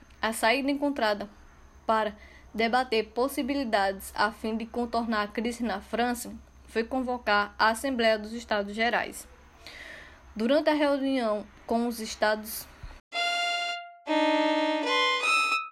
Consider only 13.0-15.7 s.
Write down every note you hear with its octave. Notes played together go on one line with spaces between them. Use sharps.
F5 F6
D4 D#4
B4 C6
D#6 E6